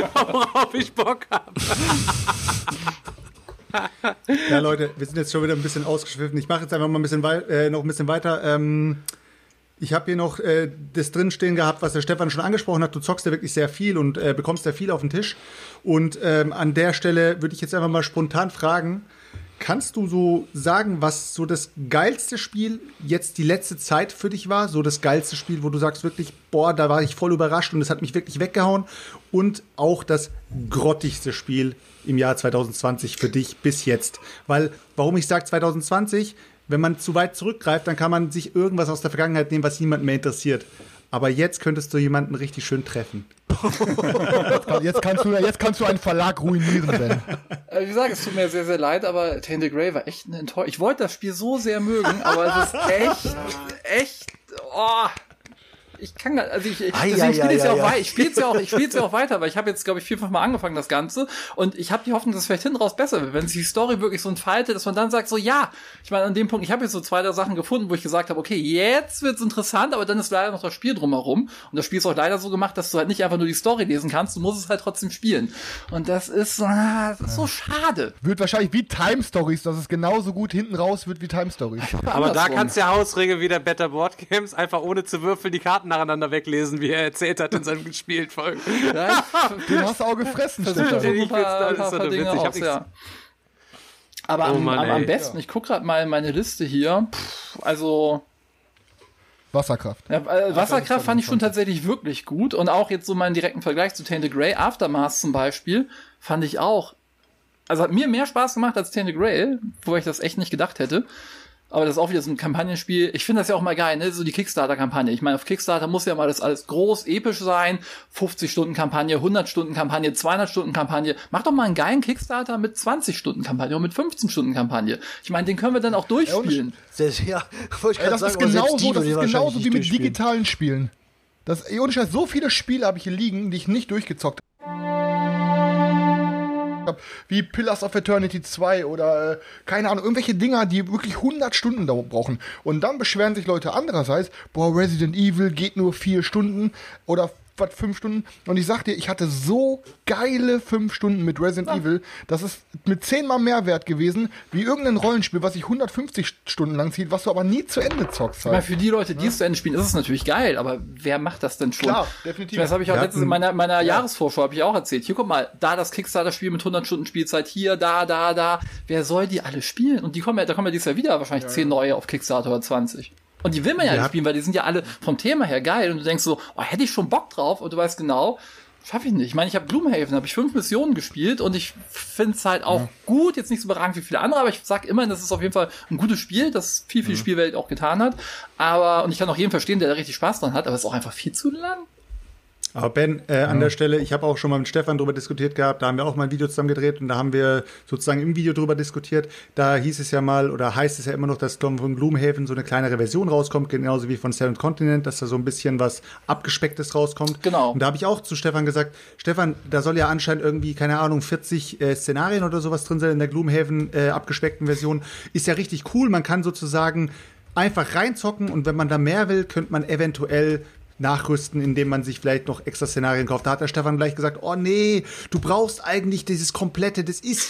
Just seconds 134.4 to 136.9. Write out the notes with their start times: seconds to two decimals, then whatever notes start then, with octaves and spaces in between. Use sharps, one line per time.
134.62 F3 D4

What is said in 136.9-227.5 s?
habe, wie Pillars of Eternity 2 oder, äh, keine Ahnung, irgendwelche Dinger, die wirklich 100 Stunden dauer brauchen. Und dann beschweren sich Leute andererseits, boah, Resident Evil geht nur vier Stunden oder was, fünf Stunden. Und ich sag dir, ich hatte so geile fünf Stunden mit Resident Evil, das ist mit zehnmal mehr wert gewesen, wie irgendein Rollenspiel, was sich 150 Stunden lang zieht, was du aber nie zu Ende zockst. Ich meine, Halt. für die Leute, die es zu Ende spielen, ist es natürlich geil, aber wer macht das denn schon? Klar, definitiv. Meine, Das habe ich auch Ja, letztens in meiner, meiner Jahresvorschau habe ich auch erzählt. Hier guck mal, da das Kickstarter-Spiel mit 100 Stunden Spielzeit, hier, da, da, da. Wer soll die alle spielen? Und die kommen ja, da kommen ja dieses Jahr wieder wahrscheinlich 10 neue auf Kickstarter oder 20. Und die will man ja, Ja. nicht spielen, weil die sind ja alle vom Thema her geil. Und du denkst so, oh, hätte ich schon Bock drauf. Und du weißt genau, schaffe ich nicht. Ich meine, ich habe Gloomhaven, habe ich fünf Missionen gespielt und ich finde es halt auch gut, jetzt nicht so überragend wie viele andere, aber ich sag immerhin, das ist auf jeden Fall ein gutes Spiel, das viel, viel Spielwelt auch getan hat. Aber, und ich kann auch jeden verstehen, der da richtig Spaß dran hat, aber es ist auch einfach viel zu lang. Aber Ben, äh, an der Stelle, ich habe auch schon mal mit Stefan drüber diskutiert gehabt, da haben wir auch mal ein Video zusammen gedreht und da haben wir sozusagen im Video drüber diskutiert. Da hieß es ja mal, oder heißt es ja immer noch, dass von Gloomhaven so eine kleinere Version rauskommt, genauso wie von Seventh Continent, dass da so ein bisschen was Abgespecktes rauskommt. Genau. Und da habe ich auch zu Stefan gesagt, Stefan, da soll ja anscheinend irgendwie, keine Ahnung, 40 äh, Szenarien oder sowas drin sein in der Gloomhaven äh, abgespeckten Version. Ist ja richtig cool, man kann sozusagen einfach reinzocken und wenn man da mehr will, könnte man eventuell nachrüsten, indem man sich vielleicht noch extra Szenarien kauft. Da hat der Stefan gleich gesagt, oh nee, du brauchst eigentlich dieses komplette, das ist